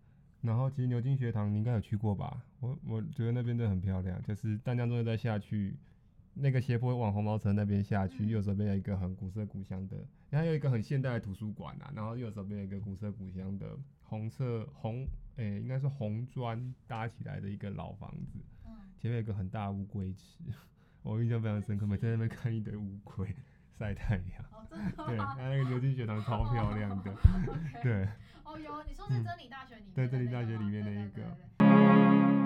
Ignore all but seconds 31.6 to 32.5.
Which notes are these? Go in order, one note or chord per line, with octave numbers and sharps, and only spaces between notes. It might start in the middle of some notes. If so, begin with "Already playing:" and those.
Already playing: C#3 F3 G#3 C#4